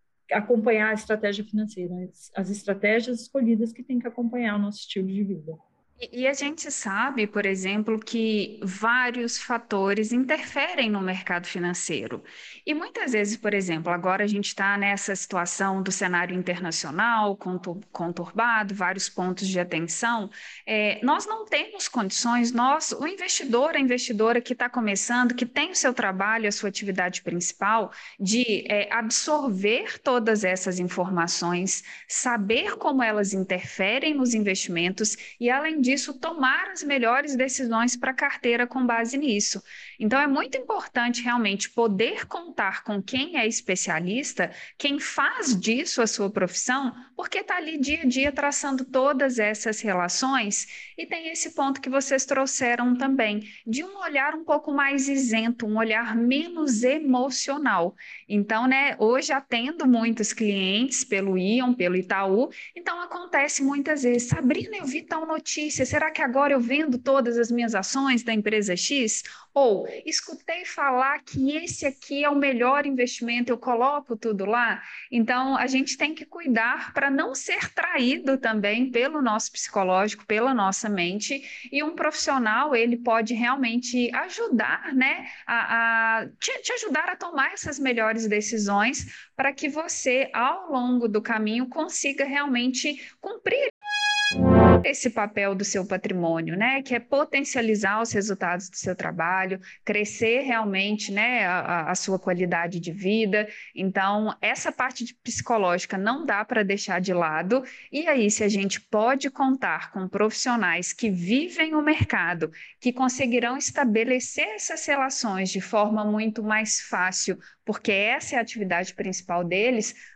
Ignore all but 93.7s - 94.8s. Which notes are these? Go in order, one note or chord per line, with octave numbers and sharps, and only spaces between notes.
G#5
F2 A#2 F#3 A3 C4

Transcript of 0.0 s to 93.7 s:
acompanhar a estratégia financeira, as estratégias escolhidas que tem que acompanhar o nosso estilo de vida. E a gente sabe, por exemplo, que vários fatores interferem no mercado financeiro. E muitas vezes, por exemplo, agora a gente está nessa situação do cenário internacional conturbado, vários pontos de atenção. É, nós não temos condições, nós, o investidor, a investidora que está começando, que tem o seu trabalho, a sua atividade principal, de é, absorver todas essas informações, saber como elas interferem nos investimentos e, além disso, disso, tomar as melhores decisões para a carteira com base nisso. Então, é muito importante realmente poder contar com quem é especialista, quem faz disso a sua profissão, porque está ali dia a dia traçando todas essas relações. E tem esse ponto que vocês trouxeram também, de um olhar um pouco mais isento, um olhar menos emocional. Então, né, hoje atendo muitos clientes pelo Ion, pelo Itaú, então acontece muitas vezes, Sabrina, eu vi tal notícia será que agora eu vendo todas as minhas ações da empresa X? Ou escutei falar que esse aqui é o melhor investimento, eu coloco tudo lá? Então, a gente tem que cuidar para não ser traído também pelo nosso psicológico, pela nossa mente, e um profissional, ele pode realmente ajudar, né, a, a te, te ajudar a tomar essas melhores decisões para que você, ao longo do caminho, consiga realmente cumprir